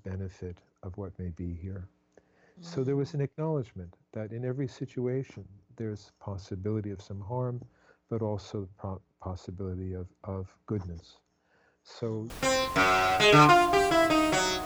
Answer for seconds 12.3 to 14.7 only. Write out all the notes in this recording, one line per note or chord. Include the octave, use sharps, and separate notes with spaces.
C4
F#2
G#3
D3
F4
G4
E4
D#4
F#3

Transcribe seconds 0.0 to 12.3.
benefit of what may be here." Mm-hmm. So there was an acknowledgement that in every situation there's possibility of some harm, but also the possibility of, of goodness. So